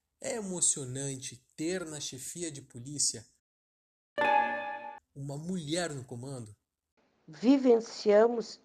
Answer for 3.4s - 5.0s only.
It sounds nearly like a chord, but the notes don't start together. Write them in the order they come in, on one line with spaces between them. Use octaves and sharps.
D5 A5 G#5